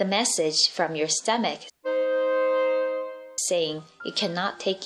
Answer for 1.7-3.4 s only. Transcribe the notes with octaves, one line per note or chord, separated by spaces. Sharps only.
D#4 C5